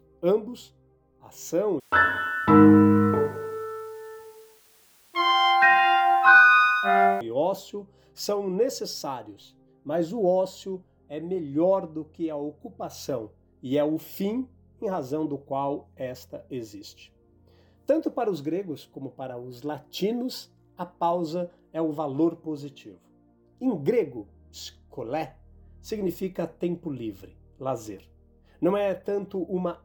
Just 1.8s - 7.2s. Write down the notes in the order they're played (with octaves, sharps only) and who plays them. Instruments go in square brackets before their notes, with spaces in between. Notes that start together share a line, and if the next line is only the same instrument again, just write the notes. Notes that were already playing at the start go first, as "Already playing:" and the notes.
[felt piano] E6 F#6 G#6 A6
G#2 D#3 A#4 B5 E6
A4
[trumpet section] F4 G5 [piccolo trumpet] C6
[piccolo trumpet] F5 [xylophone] G6 A#6 D#7
[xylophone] C6 F#6 G6 [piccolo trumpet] D#6
[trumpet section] G3 F5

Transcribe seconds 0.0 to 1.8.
Ambos, ação